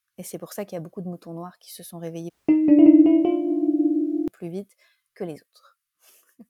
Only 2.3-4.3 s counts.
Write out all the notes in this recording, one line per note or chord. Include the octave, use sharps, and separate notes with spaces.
D#4
D4
E4
D#4
E4
F4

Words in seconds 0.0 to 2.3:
Et c'est pour ça qu'il y a beaucoup de moutons noirs qui se sont réveillés